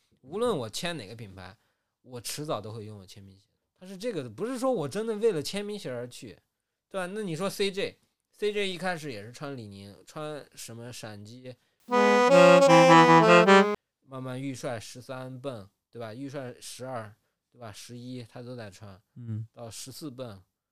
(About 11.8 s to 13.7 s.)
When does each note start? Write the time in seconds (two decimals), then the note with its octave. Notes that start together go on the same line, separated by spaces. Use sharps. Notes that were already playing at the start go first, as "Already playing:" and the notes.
11.91 G#3 B3
12.29 F3 C#4
12.60 C#4
12.68 E3 C4
12.88 E3
12.94 B3
13.07 E3
13.20 A3
13.26 F3
13.46 G3 G#3